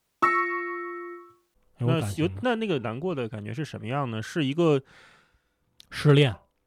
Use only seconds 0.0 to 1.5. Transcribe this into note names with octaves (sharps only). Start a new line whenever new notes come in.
F4 C#6 E6 A#6 C#7